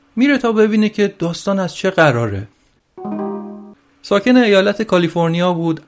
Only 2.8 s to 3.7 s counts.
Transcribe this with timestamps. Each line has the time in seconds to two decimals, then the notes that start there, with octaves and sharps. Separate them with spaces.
2.98 F#4
3.05 G#3
3.12 D#4
3.19 G4
3.26 F4